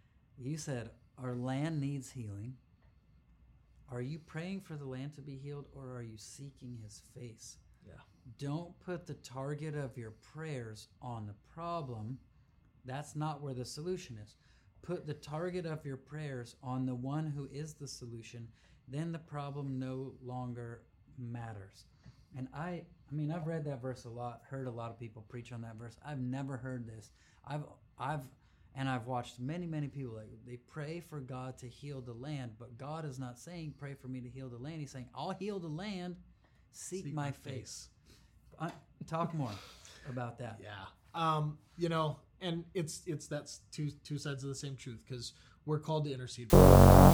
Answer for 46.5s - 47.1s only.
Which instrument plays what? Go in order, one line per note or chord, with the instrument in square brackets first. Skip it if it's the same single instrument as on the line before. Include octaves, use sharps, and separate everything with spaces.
[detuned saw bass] F#1